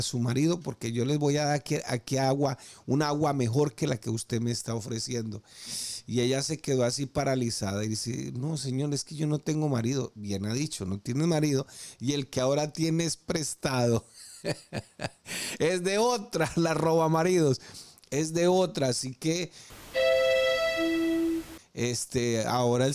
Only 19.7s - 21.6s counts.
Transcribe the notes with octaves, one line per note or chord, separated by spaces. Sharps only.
C5 E5
E4